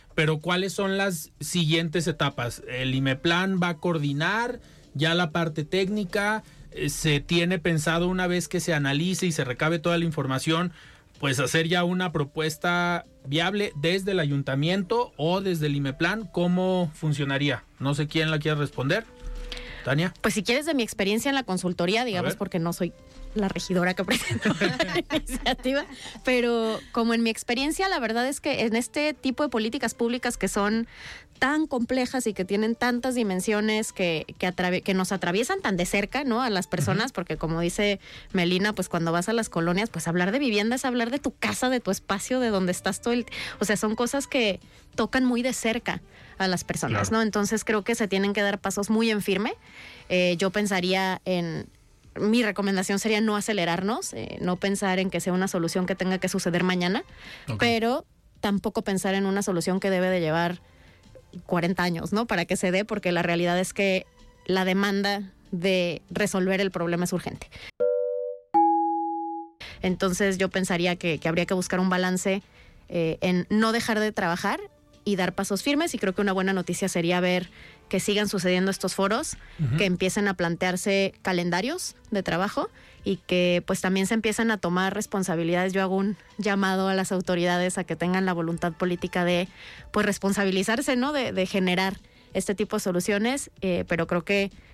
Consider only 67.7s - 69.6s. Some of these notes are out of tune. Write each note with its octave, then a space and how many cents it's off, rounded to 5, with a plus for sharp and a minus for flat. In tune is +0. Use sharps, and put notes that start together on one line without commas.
B4 +0 D5 +0
E4 +5 G#5 -10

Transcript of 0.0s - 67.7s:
pero ¿cuáles son las siguientes etapas? ¿El IMEPLAN va a coordinar? ya la parte técnica, eh, se tiene pensado una vez que se analice y se recabe toda la información, pues hacer ya una propuesta viable desde el ayuntamiento o desde el IMEPLAN, ¿cómo funcionaría? No sé quién la quiere responder. Tania. Pues si quieres de mi experiencia en la consultoría, digamos, porque no soy la regidora que presentó la iniciativa, pero como en mi experiencia, la verdad es que en este tipo de políticas públicas que son tan complejas y que tienen tantas dimensiones que, que, que nos atraviesan tan de cerca, ¿no? A las personas, porque como dice Melina, pues cuando vas a las colonias, pues hablar de vivienda es hablar de tu casa, de tu espacio, de donde estás todo el... O sea, son cosas que tocan muy de cerca a las personas, ¿no? Entonces creo que se tienen que dar pasos muy en firme. Eh, yo pensaría en, mi recomendación sería no acelerarnos, eh, no pensar en que sea una solución que tenga que suceder mañana, pero tampoco pensar en una solución que debe de llevar 40 años, ¿no? Para que se dé, porque la realidad es que la demanda de resolver el problema es urgente.